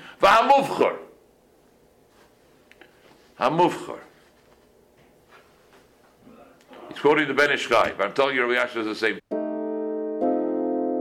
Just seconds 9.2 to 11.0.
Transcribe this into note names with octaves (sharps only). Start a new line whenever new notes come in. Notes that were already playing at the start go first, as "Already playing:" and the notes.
A3 D#4 G4
F3 C4 D#4 A4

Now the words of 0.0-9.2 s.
V'hamuvchar. Hamuvchar. He's quoting the Ben Ish Chai, but I'm telling you, Rabbi Yasha is the same